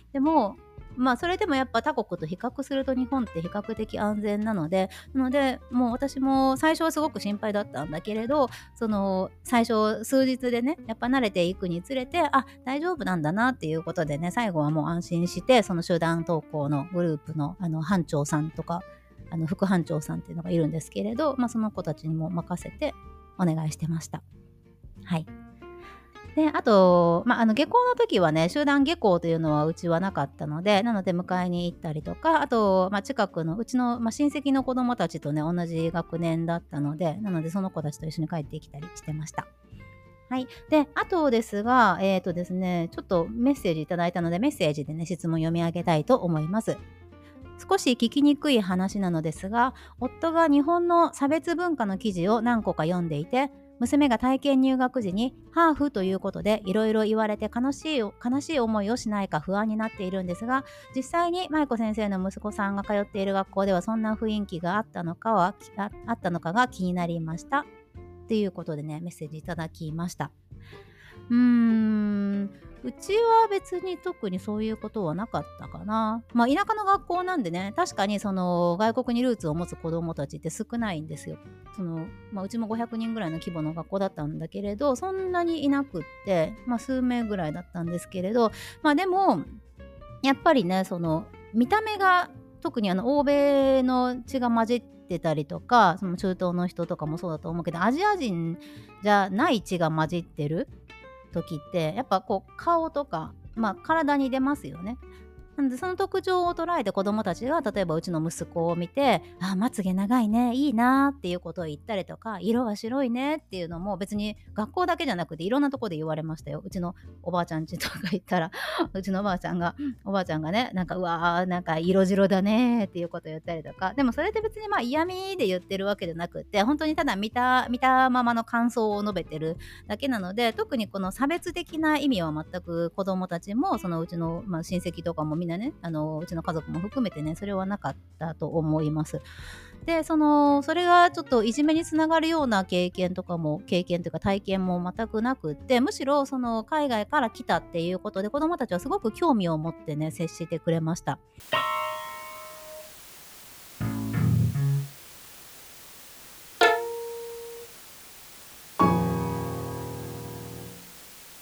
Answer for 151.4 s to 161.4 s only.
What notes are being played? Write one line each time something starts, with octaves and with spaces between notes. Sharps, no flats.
D#5 A#5 C6 C#6 E6
A1
F#2 A#2 D#3 F3
C#3
F4 A4 A#4
D#1 F2 G#5 C#6